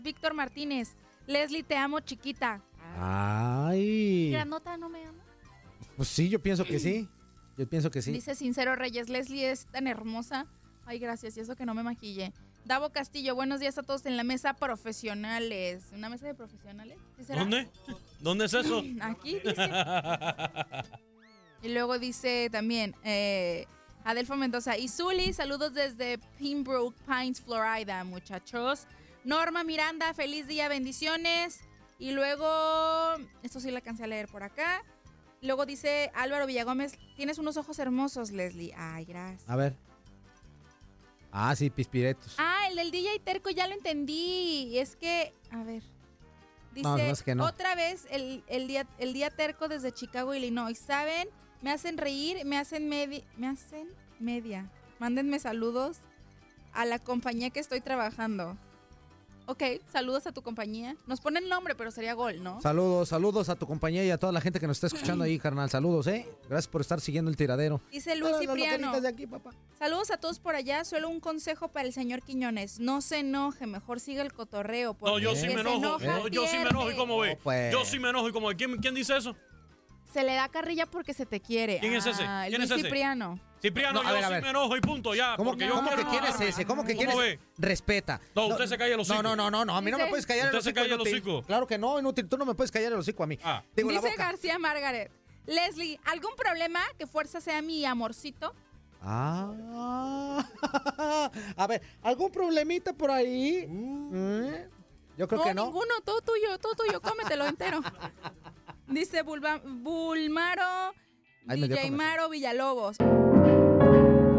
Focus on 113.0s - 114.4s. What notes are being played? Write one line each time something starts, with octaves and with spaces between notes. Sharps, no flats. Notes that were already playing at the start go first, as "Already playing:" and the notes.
Already playing: F1 F2 C3 G3 A#3
G2 D#3 G3 C4
D#2 C#3 G#3 C#4 C#5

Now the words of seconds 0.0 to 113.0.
Víctor Martínez, Leslie, te amo chiquita. Ay. Granota, no me ama. Pues sí, yo pienso que sí. Yo pienso que sí. Dice Sincero Reyes, Leslie es tan hermosa. Ay, gracias, y eso que no me maquille. Davo Castillo, buenos días a todos en la mesa profesionales. ¿Una mesa de profesionales? ¿Sí será? ¿Dónde? ¿Dónde es eso? Aquí dice. Y luego dice también eh, Adelfo Mendoza y Zuli, saludos desde Pembroke Pines, Florida, muchachos. Norma Miranda, feliz día, bendiciones. Y luego, esto sí la alcancé a leer por acá. Luego dice Álvaro Villagómez, tienes unos ojos hermosos, Leslie. Ay, gracias. A ver. Ah, sí, pispiretos. Ah, el del DJ Terco ya lo entendí. Es que, a ver. Dice, No, no es que no. otra vez el, el día, el día terco desde Chicago, Illinois. ¿Saben? Me hacen reír, me hacen media. Me hacen media. Mándenme saludos a la compañía que estoy trabajando. Ok, saludos a tu compañía. Nos ponen nombre, pero sería gol, ¿no? Saludos, saludos a tu compañía y a toda la gente que nos está escuchando ahí, carnal. Saludos, ¿eh? Gracias por estar siguiendo el tiradero. Dice Luis Cipriano. de aquí, papá. Saludos a todos por allá. Solo un consejo para el señor Quiñones. No se enoje, mejor siga el cotorreo. porque No, yo sí el me enojo. enoja No, yo sí me enojo y cómo ve. pues. Yo sí me enojo y cómo ve. ¿Quién, quién dice eso? Se le da carrilla porque se te quiere. ¿Quién es ese? Ah, ¿Quién Luis es ese? Cipriano. Cipriano, No, a yo ver, a sí ver. me enojo y punto, ya. ¿Cómo, porque yo cómo que quiero quién es enojarme. ese? ¿Cómo que quién ¿Cómo es? ve? Respeta. No, usted se calla el hocico. No, no, no, no, no. A mí no me puedes callar el Usted se hocico. calla el inútil. hocico. Claro que no, inútil. Tú no me puedes callar el hocico a mí. Ah. Digo, la Dice boca. García Margaret. Leslie, ¿algún problema que Fuerza sea mi amorcito? Ah. A ver, ¿algún problemita por ahí? ¿Eh? Yo creo que no. ninguno, todo tuyo, todo tuyo, cómetelo entero. Dice Bulba- Bulmaro, DJ. Maro Villalobos.